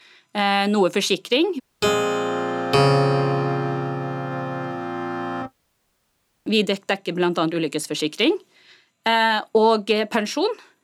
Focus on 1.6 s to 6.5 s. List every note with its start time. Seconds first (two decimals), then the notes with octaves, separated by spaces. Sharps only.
1.83 A#2 F3 G#3 C4 F4
2.74 C#3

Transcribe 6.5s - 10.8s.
Vi dekker bl.a. ulykkesforsikring. Eh, og pensjon.